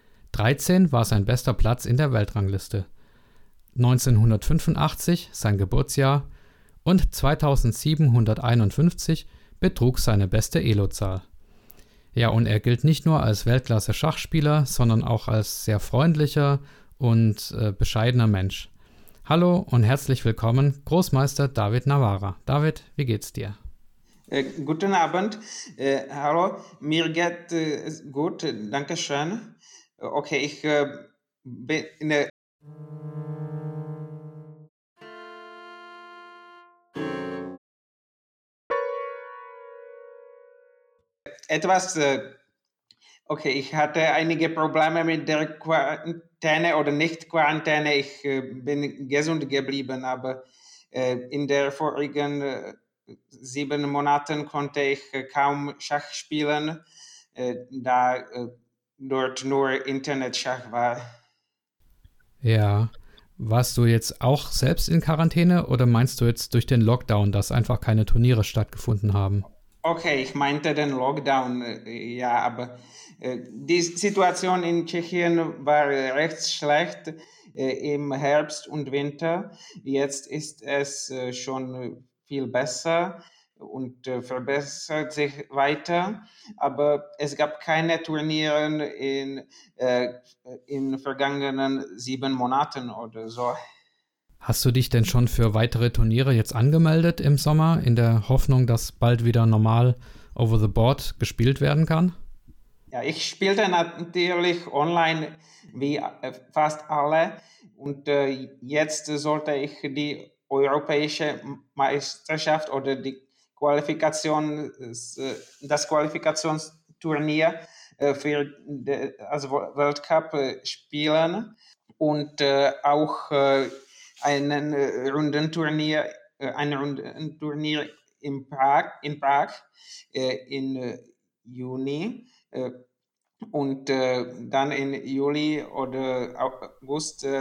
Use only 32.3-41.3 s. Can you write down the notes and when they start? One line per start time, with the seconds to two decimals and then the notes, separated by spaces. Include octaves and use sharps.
32.65 D3 D#3
35.01 A3 F4
36.95 F#2 C3 D#3 C4 G#4 A4 C#5
38.70 A#4 B4 C#5 B5 C#6 A6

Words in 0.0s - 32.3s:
13 war sein bester Platz in der Weltrangliste. 1985 sein Geburtsjahr und 2751 betrug seine beste Elo-Zahl. Ja, und er gilt nicht nur als Weltklasse-Schachspieler, sondern auch als sehr freundlicher und äh, bescheidener Mensch. Hallo und herzlich willkommen, Großmeister David Navarra. David, wie geht's dir? Äh, guten Abend. Äh, hallo, mir geht äh, gut, danke schön. Okay, ich äh, bin